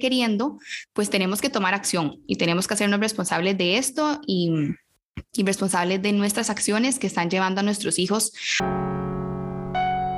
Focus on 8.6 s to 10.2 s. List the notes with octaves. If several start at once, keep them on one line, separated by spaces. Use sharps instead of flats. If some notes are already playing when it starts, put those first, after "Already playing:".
Already playing: D2 C#3 F#3 G5
F#5